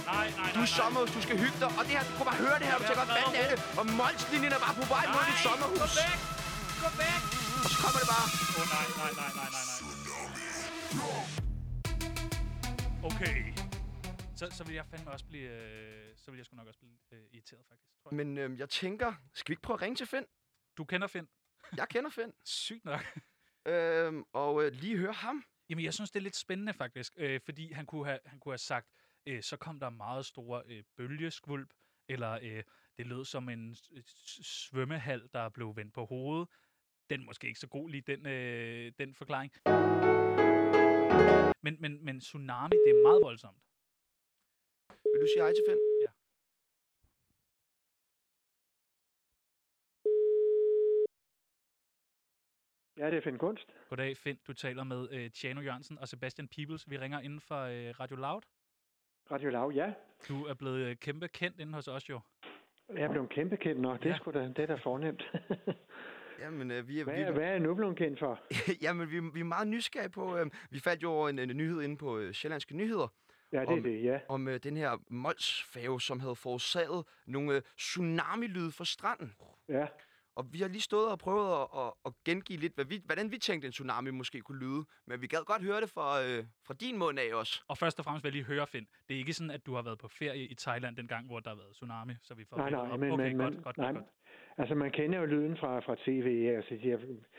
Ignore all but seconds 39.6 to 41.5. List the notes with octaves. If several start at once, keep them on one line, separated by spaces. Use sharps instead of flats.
G#2 E3 G#3 D#4 F#4
F#4 A4
E4 G#4
E4 G#4
E2 D#3 F#3 F#4
G#4
D#4 F#4